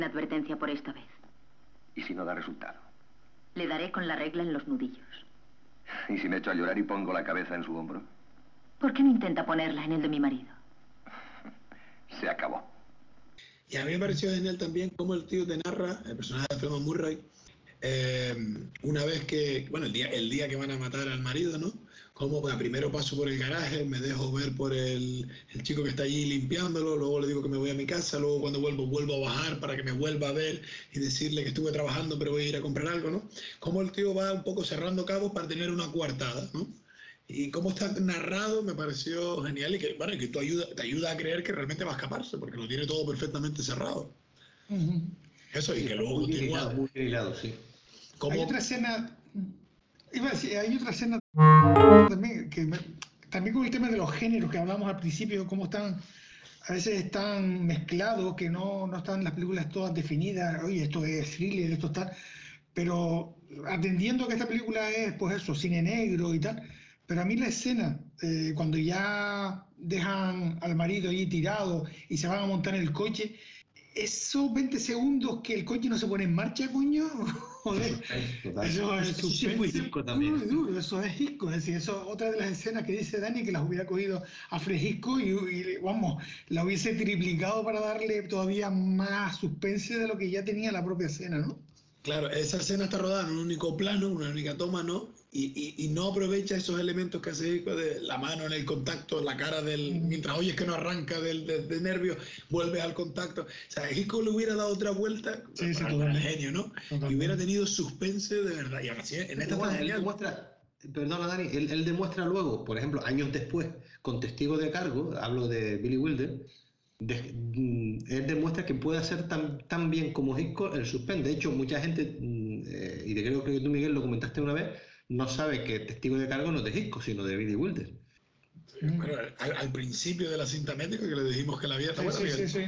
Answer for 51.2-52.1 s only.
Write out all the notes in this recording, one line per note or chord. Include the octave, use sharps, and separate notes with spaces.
D#3
G2
F#2 G#4 A4
G#3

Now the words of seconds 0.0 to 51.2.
advertencia por esta vez. ¿Y si no da resultado? Le daré con la regla en los nudillos. ¿Y si me echo a llorar y pongo la cabeza en su hombro? ¿Por qué no intenta ponerla en el de mi marido? Se acabó. Y a mí me pareció genial también cómo el tío te narra, el personaje de Freeman Murray, eh, una vez que, bueno, el día, el día que van a matar al marido, ¿no? Como bueno, primero paso por el garaje, me dejo ver por el, el, chico que está allí limpiándolo, luego le digo que me voy a mi casa, luego cuando vuelvo vuelvo a bajar para que me vuelva a ver y decirle que estuve trabajando pero voy a ir a comprar algo, ¿no? Como el tío va un poco cerrando cabos para tener una coartada, ¿no? Y cómo está narrado me pareció genial y que, bueno, que tú ayuda, te ayuda a creer que realmente va a escaparse, porque lo tiene todo perfectamente cerrado. Eso, y que luego muy continúa. muy sí. Hay otra escena, hay otra escena